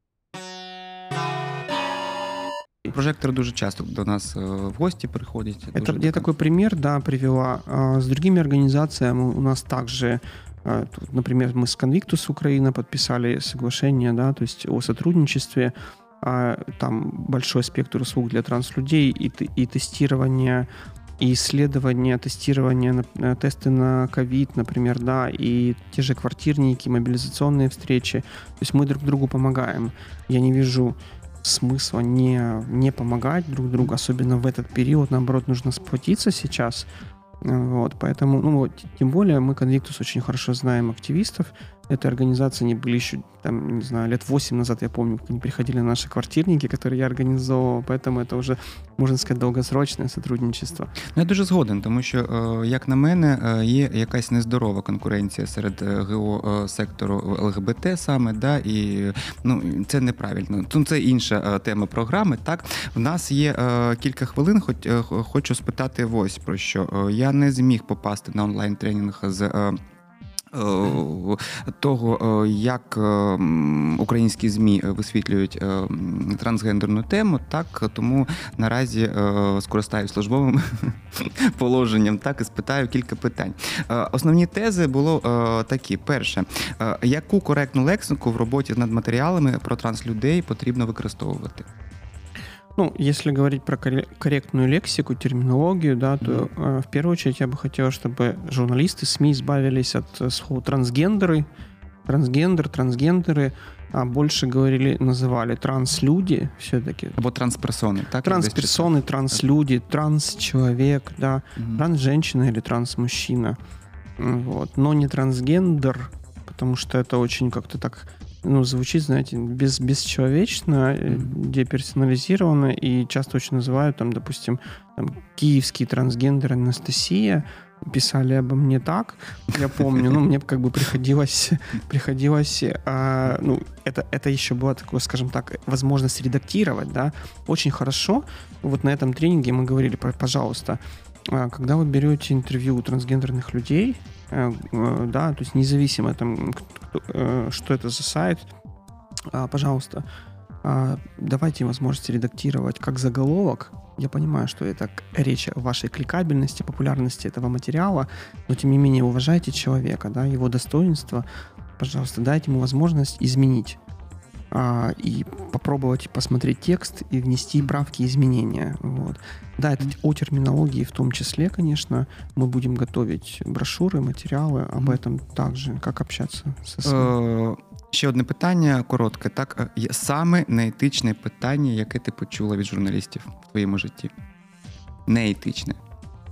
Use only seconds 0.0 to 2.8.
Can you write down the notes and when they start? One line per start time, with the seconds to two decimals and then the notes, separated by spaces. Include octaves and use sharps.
0.34 F#3
1.11 C#3 E3 F#4
1.68 F#2 A#2 C#4 D5 A#5 B5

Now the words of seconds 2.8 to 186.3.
Так, прожектори дуже часто до нас е, в гості приходять. Это я такой пример, да, привела. А, С другими организациями у нас также, тут, например, мы с Convictus Украина подписали соглашение, да, то есть о сотрудничестве. А, Там большой спектр услуг для транслюдей и, и тестирование и исследования, тестирование, на тесты на ковид, например, да, и те же квартирники, мобилизационные встречи. То есть мы друг другу помогаем. Я не вижу смысла не, не помогать друг другу, особенно в этот период, наоборот, нужно сплотиться сейчас. Вот, поэтому, ну вот, тем более мы Convictus очень хорошо знаем активистов этой организации, они были еще, там, не знаю, лет 8 назад, я помню, как они приходили на наши квартирники, которые я организовывал, поэтому это уже, можно сказать, долгосрочное сотрудничество. Ну, я дуже згоден, тому що, е, як на мене, е, є якась нездорова конкуренція серед е, ГО е, сектору ЛГБТ саме, да, і ну, це неправильно. Ну, Це інша е, тема програми. Так, в нас є е, кілька хвилин, хоч е, х- хочу спитати ось про що. Е, Я не зміг попасти на онлайн-тренінг з. е, Того, е, як е, українські ЗМІ висвітлюють трансгендерну тему, так тому наразі скористаюсь службовим положенням, так і спитаю кілька питань. Основні тези було такі: перше, яку коректну лексику в роботі над матеріалами про транслюдей потрібно використовувати? Ну, если говорить про корре- корректную лексику, терминологию, да, то э, в первую очередь я бы хотел, чтобы журналисты, СМИ избавились от э, слова трансгендеры, трансгендер, трансгендеры, а больше говорили, называли транслюди все-таки. Або трансперсони, так? Трансперсоны, транслюди, трансчеловек, да, Мгм. трансженщина или трансмужчина. Вот. Но не трансгендер, потому что это очень как-то так ну, звучит, знаете, без, бесчеловечно, Мгм. деперсонализированно, и часто очень называют, там, допустим, там, киевский трансгендер Анастасия, писали обо мне так, я помню, ну, мне как бы приходилось, приходилось, а, ну, это, это еще была такое, скажем так, возможность редактировать, да, очень хорошо, вот на этом тренинге мы говорили, «П- пожалуйста, а, когда вы берете интервью у трансгендерных людей, да, то есть независимо там, кто- э, что это за сайт, а, пожалуйста, а, давайте возможность редактировать как заголовок, Я понимаю, что это речь о вашей кликабельности, популярности этого материала, но тем не менее уважайте человека, да, его достоинство. Пожалуйста, дайте ему возможность изменить а, и попробовать посмотреть текст и внести правки и изменения. Вот. Да, это о терминологии в том числе, конечно. Мы будем готовить брошюры, материалы об этом также, как общаться со СМИ. Ще одне питання коротке. Так, саме неетичне питання, яке ти почула від журналістів в твоєму житті? Неетичне.